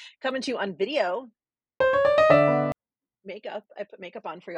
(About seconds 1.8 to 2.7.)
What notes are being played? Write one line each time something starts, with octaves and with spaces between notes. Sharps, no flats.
C5
C#5
D5
D#5
D3 D5 E5
B3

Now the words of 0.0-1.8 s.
coming to you on video.